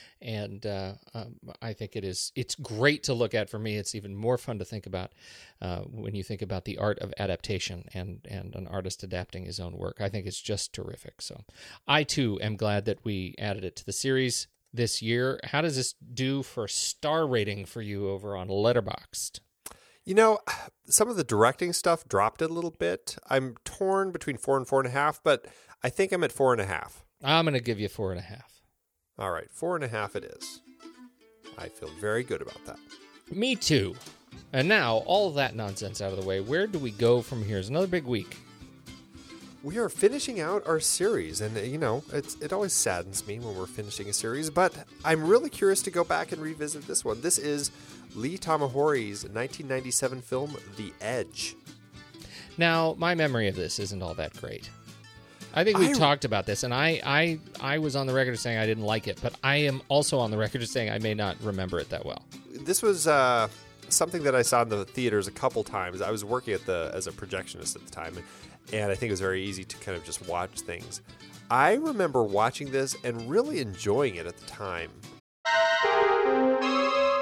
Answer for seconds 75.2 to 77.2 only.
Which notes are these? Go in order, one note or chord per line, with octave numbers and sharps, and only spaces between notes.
E5 A#5 C6 F#6 G6 A#6
G4 G#4 A#4
C4
C#5 C6 D#6 E6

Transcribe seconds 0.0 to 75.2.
and uh, um, I think it is. It's great to look at. For me, it's even more fun to think about uh, when you think about the art of adaptation and and an artist adapting his own work. I think it's just terrific. So, I too am glad that we added it to the series this year. How does this do for star rating for you over on Letterboxd? You know, some of the directing stuff dropped a little bit. I'm torn between four and four and a half, but I think I'm at four and a half. I'm going to give you four and a half. All right, four and a half it is. I feel very good about that. Me too. And now, all that nonsense out of the way, where do we go from here? It's another big week. We are finishing out our series, and you know, it's, it always saddens me when we're finishing a series, but I'm really curious to go back and revisit this one. This is Lee Tamahori's 1997 film, The Edge. Now, my memory of this isn't all that great. I think we've I- talked about this, and I, I, I was on the record saying I didn't like it, but I am also on the record as saying I may not remember it that well. This was uh, something that I saw in the theaters a couple times. I was working at the as a projectionist at the time, and, and I think it was very easy to kind of just watch things. I remember watching this and really enjoying it at the time.